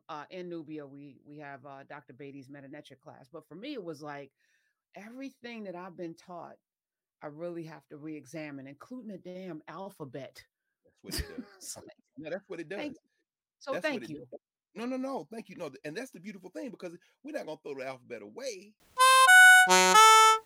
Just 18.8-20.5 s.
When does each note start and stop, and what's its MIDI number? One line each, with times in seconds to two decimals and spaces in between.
18.99 19.27 72
19.27 19.62 78
19.69 19.93 54
19.94 20.31 69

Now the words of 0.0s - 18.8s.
Uh, in Knubia, we we have uh, Dr. Beatty's Metanetric class. But for me, it was like everything that I've been taught, I really have to re-examine, including the damn alphabet. That's what it does. no, that's what it does. Thank so that's thank you. Does. No, no, no. Thank you. No, and that's the beautiful thing because we're not gonna throw the alphabet away.